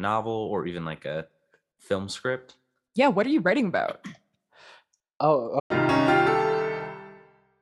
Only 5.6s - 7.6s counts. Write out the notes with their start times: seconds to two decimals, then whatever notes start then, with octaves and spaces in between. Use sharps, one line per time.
5.70 C2 C3 D#3 G3 D#4 F4
5.89 C#4 D#4
6.08 F4 G4
6.26 G4 A4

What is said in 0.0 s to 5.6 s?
novel or even like a film script? Yeah, what are you writing about? oh